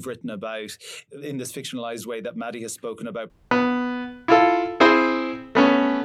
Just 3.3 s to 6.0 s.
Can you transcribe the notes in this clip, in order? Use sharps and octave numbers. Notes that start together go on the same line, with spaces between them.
B3
E4 F4 A4
C4 E4 G#4 C5
A3 B3 C#4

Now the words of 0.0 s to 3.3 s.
written about, in this fictionalized way that Maddy has spoken about